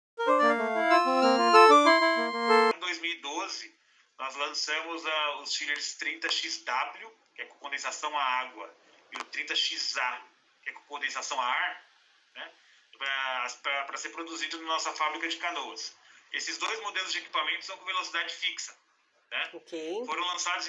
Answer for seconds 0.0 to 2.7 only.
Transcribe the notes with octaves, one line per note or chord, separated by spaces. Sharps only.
A#4
D4 C5
A#3 D5
F5
A3
E4
F4 E6
C4
A#3 F6
F4
A4 E6
D4 D6
E4 C6
E4
A#3
A#3
A4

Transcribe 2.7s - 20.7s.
em 2012, nós lançamos a, os chillers 30XW, que é com condensação a água, e o 30XA, que é com condensação a ar, né? para ser produzido na nossa fábrica de canoas. Esses dois modelos de equipamento são com velocidade fixa. Né? Okay. Foram lançados